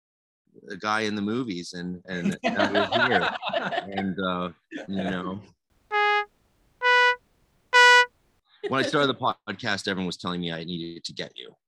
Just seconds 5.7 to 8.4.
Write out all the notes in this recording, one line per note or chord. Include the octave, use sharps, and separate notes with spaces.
G#4
B4
B4